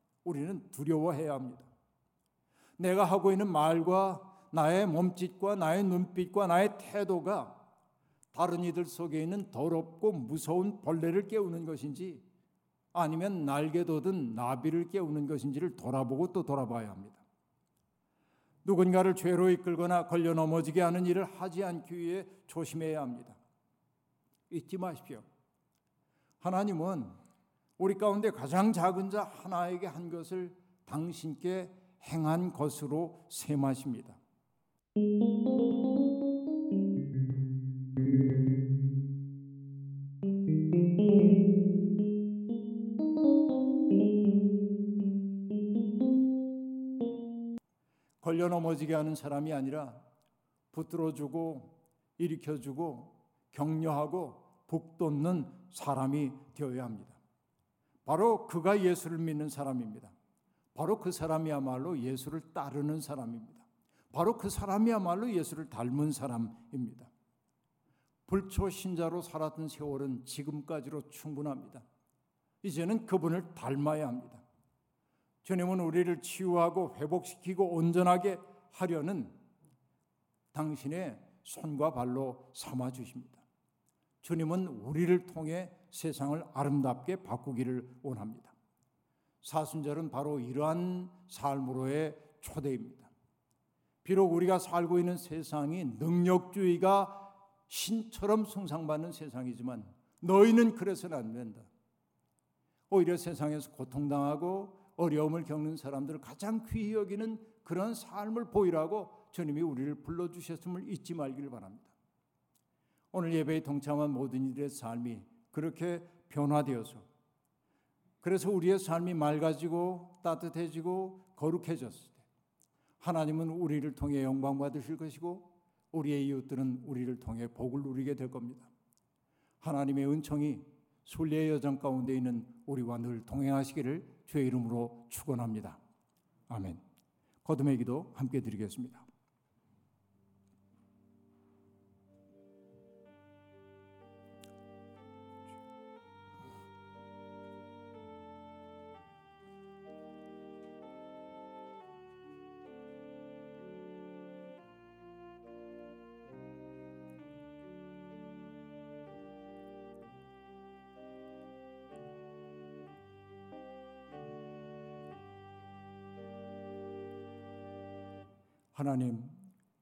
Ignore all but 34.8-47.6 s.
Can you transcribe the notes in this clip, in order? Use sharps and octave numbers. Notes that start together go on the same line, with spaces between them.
G#3
A#3
C4
A#3
A#3
C4
C#4
C#4
D#4
G3
C#3
C3
C3
C3
C#3
C3
C#3
C3
C#3
G3
D#3
F3
G#3
G3
F3
G3
G#3
A#3
D#4
D#4
C#4
C4
G3
G#3
G3
G3
G#3
A#3
C4
A#3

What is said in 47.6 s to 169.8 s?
걸려 넘어지게 하는 사람이 아니라 붙들어주고 일으켜주고 격려하고 북돋는 사람이 되어야 합니다. 바로 그가 예수를 믿는 사람입니다. 바로 그 사람이야말로 예수를 따르는 사람입니다. 바로 그 사람이야말로 예수를 닮은 사람입니다. 불초 신자로 살았던 세월은 지금까지로 충분합니다. 이제는 그분을 닮아야 합니다. 주님은 우리를 치유하고 회복시키고 온전하게 하려는 당신의 손과 발로 삼아 주십니다. 주님은 우리를 통해 세상을 아름답게 바꾸기를 원합니다. 사순절은 바로 이러한 삶으로의 초대입니다. 비록 우리가 살고 있는 세상이 능력주의가 신처럼 숭상받는 세상이지만 너희는 그래서는 안 된다. 오히려 세상에서 고통당하고 어려움을 겪는 사람들을 가장 귀히 여기는 그런 삶을 보이라고 주님이 우리를 불러주셨음을 잊지 말기를 바랍니다. 오늘 예배에 동참한 모든 이들의 삶이 그렇게 변화되어서 그래서 우리의 삶이 맑아지고 따뜻해지고 거룩해졌을 때 하나님은 우리를 통해 영광 받으실 것이고 우리의 이웃들은 우리를 통해 복을 누리게 될 겁니다. 하나님의 은총이 순례의 여정 가운데 있는 우리와 늘 동행하시기를 주의 이름으로 축원합니다. 아멘. 거듭의 기도 함께 드리겠습니다. 하나님,